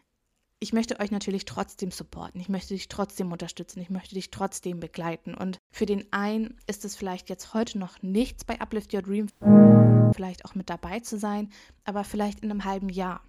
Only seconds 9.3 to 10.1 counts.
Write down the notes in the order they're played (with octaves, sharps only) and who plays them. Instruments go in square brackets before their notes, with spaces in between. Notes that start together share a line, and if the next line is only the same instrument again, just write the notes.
[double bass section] A#2 D#3 G#3